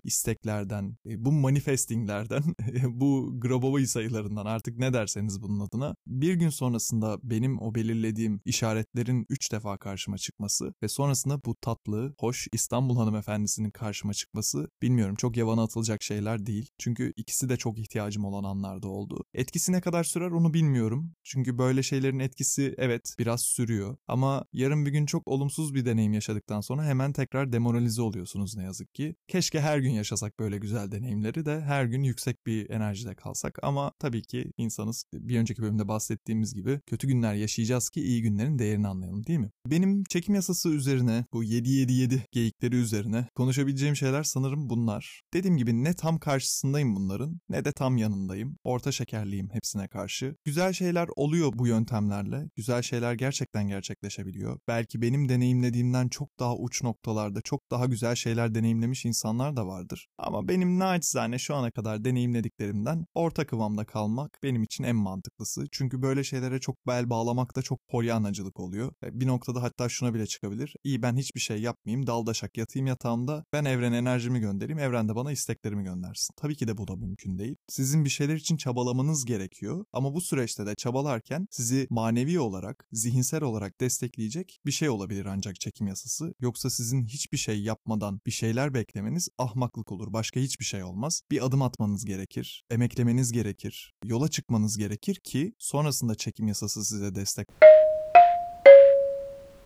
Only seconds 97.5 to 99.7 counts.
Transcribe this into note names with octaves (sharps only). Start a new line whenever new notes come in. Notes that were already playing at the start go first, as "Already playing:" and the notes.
D#5
F5
C#5